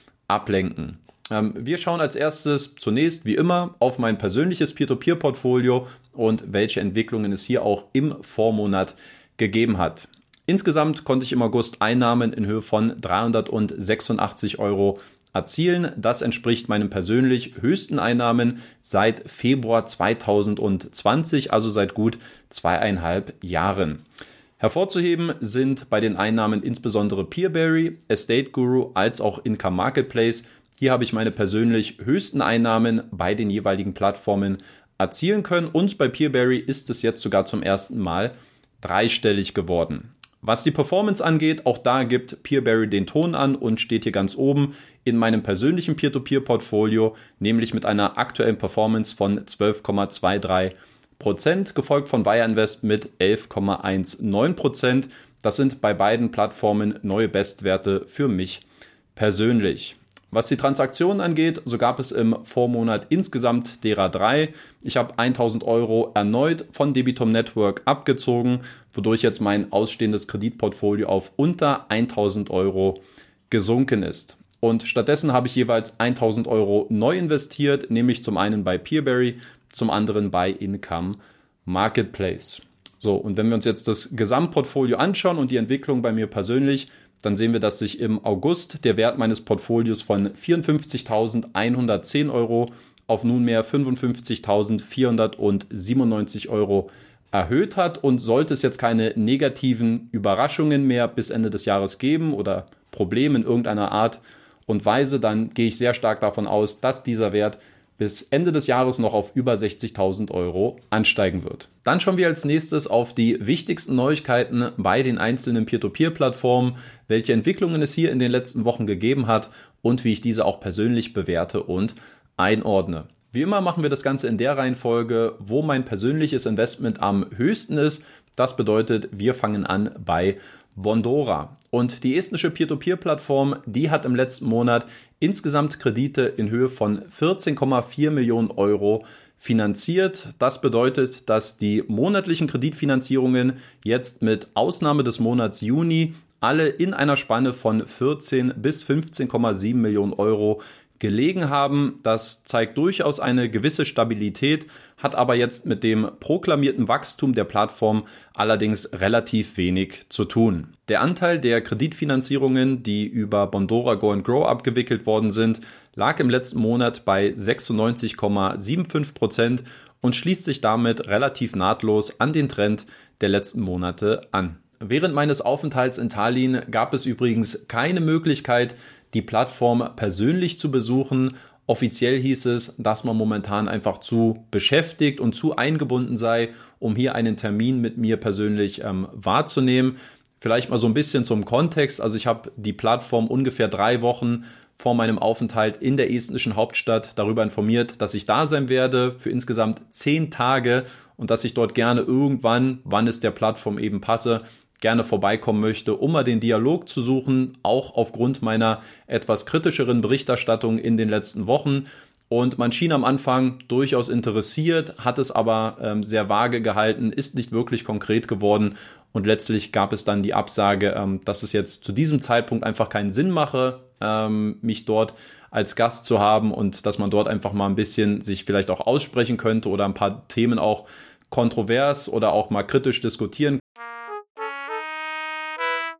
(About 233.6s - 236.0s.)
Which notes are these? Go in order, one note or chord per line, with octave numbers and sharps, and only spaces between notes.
A#3
G#4
C#4 A4
D#4 A4
E4 B4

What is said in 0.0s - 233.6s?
ablenken. Ähm, wir schauen als erstes zunächst, wie immer, auf mein persönliches Peer-to-Peer-Portfolio und welche Entwicklungen es hier auch im Vormonat gegeben hat. Insgesamt konnte ich im August Einnahmen in Höhe von 386 Euro erzielen. Das entspricht meinen persönlich höchsten Einnahmen seit Februar 2020, also seit gut zweieinhalb Jahren. Hervorzuheben sind bei den Einnahmen insbesondere Peerberry, Estate Guru als auch Income Marketplace. Hier habe ich meine persönlich höchsten Einnahmen bei den jeweiligen Plattformen erzielen können und bei Peerberry ist es jetzt sogar zum ersten Mal dreistellig geworden. Was die Performance angeht, auch da gibt Peerberry den Ton an und steht hier ganz oben in meinem persönlichen Peer-to-Peer-Portfolio, nämlich mit einer aktuellen Performance von 12,23 Prozent, gefolgt von Wire Invest mit 11,19 Prozent. Das sind bei beiden Plattformen neue Bestwerte für mich persönlich. Was die Transaktionen angeht, so gab es im Vormonat insgesamt derer drei. Ich habe 1000 Euro erneut von Debitum Network abgezogen, wodurch jetzt mein ausstehendes Kreditportfolio auf unter 1000 Euro gesunken ist. Und stattdessen habe ich jeweils 1000 Euro neu investiert, nämlich zum einen bei Peerberry, zum anderen bei Income Marketplace. So, und wenn wir uns jetzt das Gesamtportfolio anschauen und die Entwicklung bei mir persönlich, dann sehen wir, dass sich im August der Wert meines Portfolios von 54.110 Euro auf nunmehr 55.497 Euro erhöht hat. Und sollte es jetzt keine negativen Überraschungen mehr bis Ende des Jahres geben oder Probleme in irgendeiner Art und Weise, dann gehe ich sehr stark davon aus, dass dieser Wert bis Ende des Jahres noch auf über 60.000 Euro ansteigen wird. Dann schauen wir als nächstes auf die wichtigsten Neuigkeiten bei den einzelnen Peer-to-Peer-Plattformen, welche Entwicklungen es hier in den letzten Wochen gegeben hat und wie ich diese auch persönlich bewerte und einordne. Wie immer machen wir das Ganze in der Reihenfolge, wo mein persönliches Investment am höchsten ist. Das bedeutet, wir fangen an bei Bondora. Und die estnische Peer-to-Peer-Plattform, die hat im letzten Monat insgesamt Kredite in Höhe von 14,4 Millionen Euro finanziert. Das bedeutet, dass die monatlichen Kreditfinanzierungen jetzt mit Ausnahme des Monats Juni alle in einer Spanne von 14 bis 15,7 Millionen Euro gelegen haben. Das zeigt durchaus eine gewisse Stabilität, hat aber jetzt mit dem proklamierten Wachstum der Plattform allerdings relativ wenig zu tun. Der Anteil der Kreditfinanzierungen, die über Bondora Go and Grow abgewickelt worden sind, lag im letzten Monat bei 96,75 Prozent und schließt sich damit relativ nahtlos an den Trend der letzten Monate an. Während meines Aufenthalts in Tallinn gab es übrigens keine Möglichkeit, die Plattform persönlich zu besuchen. Offiziell hieß es, dass man momentan einfach zu beschäftigt und zu eingebunden sei, um hier einen Termin mit mir persönlich ähm, wahrzunehmen. Vielleicht mal so ein bisschen zum Kontext. Also ich habe die Plattform ungefähr drei Wochen vor meinem Aufenthalt in der estnischen Hauptstadt darüber informiert, dass ich da sein werde für insgesamt zehn Tage und dass ich dort gerne irgendwann, wann es der Plattform eben passe, gerne vorbeikommen möchte, um mal den Dialog zu suchen, auch aufgrund meiner etwas kritischeren Berichterstattung in den letzten Wochen. Und man schien am Anfang durchaus interessiert, hat es aber ähm, sehr vage gehalten, ist nicht wirklich konkret geworden. Und letztlich gab es dann die Absage, ähm, dass es jetzt zu diesem Zeitpunkt einfach keinen Sinn mache, ähm, mich dort als Gast zu haben und dass man dort einfach mal ein bisschen sich vielleicht auch aussprechen könnte oder ein paar Themen auch kontrovers oder auch mal kritisch diskutieren